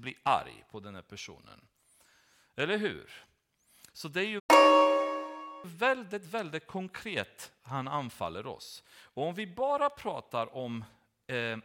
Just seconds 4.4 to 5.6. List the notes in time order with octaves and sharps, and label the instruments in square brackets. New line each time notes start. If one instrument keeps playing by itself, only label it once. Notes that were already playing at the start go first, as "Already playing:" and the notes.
[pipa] D#4 G4 C#5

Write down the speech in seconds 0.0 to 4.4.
bli arg på den här personen. Eller hur? Så det är ju